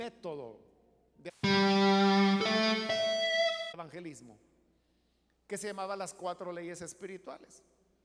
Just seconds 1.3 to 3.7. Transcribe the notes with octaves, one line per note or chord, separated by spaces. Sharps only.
G3
A4 E5
E5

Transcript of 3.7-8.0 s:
evangelismo que se llamaba las cuatro leyes espirituales.